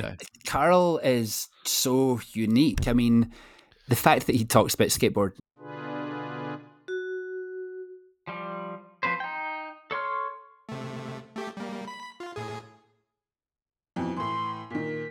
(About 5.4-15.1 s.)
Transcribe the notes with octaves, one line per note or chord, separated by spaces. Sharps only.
B2 D3 D4 F4 G#4 B4
F#4
F3 G3
F3 C4 B4 C5
D#4 G5
A4 C#5 C6 F6
C3 A3
A3 G4
G3 A#3
B5
F4
A2 G#4
F2 B2 E3
A2 E3 C6
A#2 D#3 B6